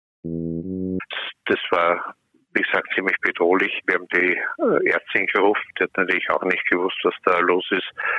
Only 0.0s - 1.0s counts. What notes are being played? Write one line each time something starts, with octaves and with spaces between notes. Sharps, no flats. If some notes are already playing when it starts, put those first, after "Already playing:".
E2
F#2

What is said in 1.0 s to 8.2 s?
Das war wie gesagt, ziemlich bedrohlich. Wir haben die äh, Ärztin gerufen, die hat natürlich auch nicht gewusst, was da los ist.